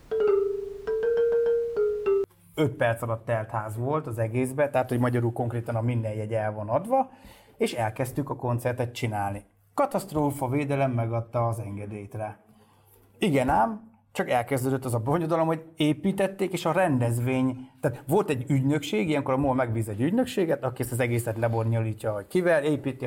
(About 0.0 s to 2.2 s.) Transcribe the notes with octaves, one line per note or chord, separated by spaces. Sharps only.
A4
G#4
G4
A4
A#4
A#4
A#4
A#4
G#4
G4